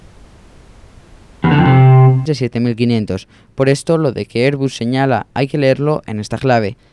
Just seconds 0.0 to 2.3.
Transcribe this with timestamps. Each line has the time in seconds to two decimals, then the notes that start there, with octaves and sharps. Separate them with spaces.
1.44 E2
1.51 D3
1.58 F2
1.65 C3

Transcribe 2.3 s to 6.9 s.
de 7.500. Por esto lo de que Airbus señala hay que leerlo en esta clave.